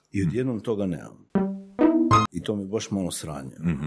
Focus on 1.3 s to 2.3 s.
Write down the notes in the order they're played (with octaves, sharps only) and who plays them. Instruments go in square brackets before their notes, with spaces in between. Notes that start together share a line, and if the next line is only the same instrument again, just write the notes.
[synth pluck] G3
B3 D#4 E4
[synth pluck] A2 [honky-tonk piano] C6 D#6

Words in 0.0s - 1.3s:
I odjednom toga nemam.